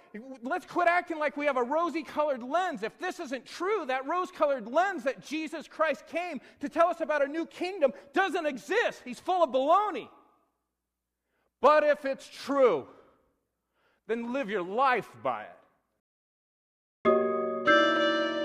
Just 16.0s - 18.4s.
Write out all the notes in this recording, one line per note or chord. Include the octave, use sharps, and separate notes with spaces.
A#3 F#4 G4 C#5 D#5 D#6
D#4 E4 D5 E6 G6 C7
D5